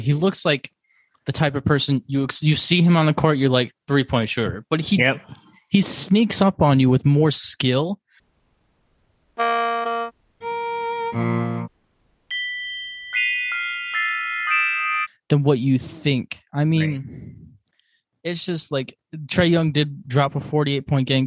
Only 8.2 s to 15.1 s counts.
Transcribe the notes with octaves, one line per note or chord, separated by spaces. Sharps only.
A#3
A#3
A#4
A#2 F3
B6 G7
F#6 B6 C7 D#7 F7
F6
E6 A6 C7
D#6 G6 A6 B6 D7 E7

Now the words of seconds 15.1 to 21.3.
than what you think. I mean, it's just like Trae Young did drop a 48 point game.